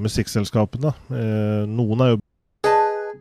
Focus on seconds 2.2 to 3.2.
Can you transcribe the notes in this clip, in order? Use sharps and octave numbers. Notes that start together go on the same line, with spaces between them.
G#4 B4 D#5 A5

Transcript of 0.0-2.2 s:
musikkselskapene. Eh, noen er jo